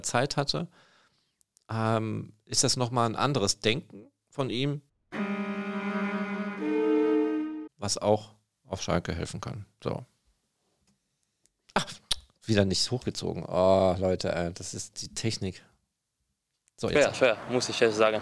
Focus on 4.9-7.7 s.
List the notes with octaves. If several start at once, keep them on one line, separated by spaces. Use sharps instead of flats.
G3 G#3
A#3 D#4 A4